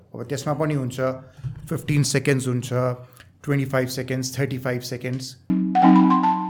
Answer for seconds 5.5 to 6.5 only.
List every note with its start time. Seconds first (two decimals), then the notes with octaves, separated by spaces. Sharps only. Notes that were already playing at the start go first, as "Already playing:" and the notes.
Already playing: F#3 C4 D#4
5.75 F#5
5.82 F#3 C4 D#4 G5
5.96 B5
6.10 C6
6.23 A5